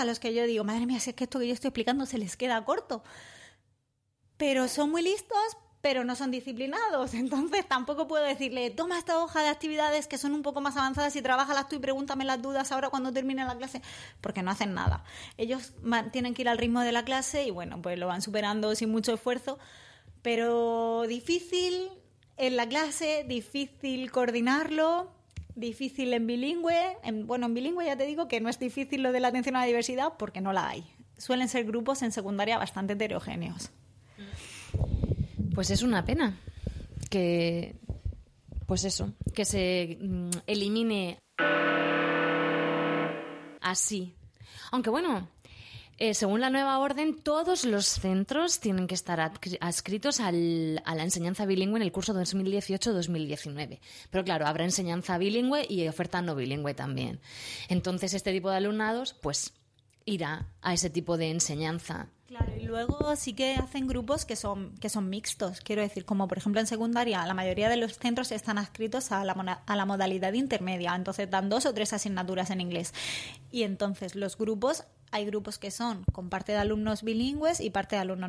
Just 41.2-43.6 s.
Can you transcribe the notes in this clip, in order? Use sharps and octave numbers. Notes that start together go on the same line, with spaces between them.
E3 D4